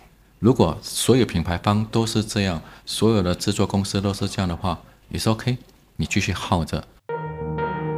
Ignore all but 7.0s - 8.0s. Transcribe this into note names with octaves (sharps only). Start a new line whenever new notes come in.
D#3 A#4
D#2
D#2
F#3 A#4
D#3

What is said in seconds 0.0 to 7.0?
如果所有品牌方都是这样，所有的制作公司都是这样的话，也是 OK，你继续耗着，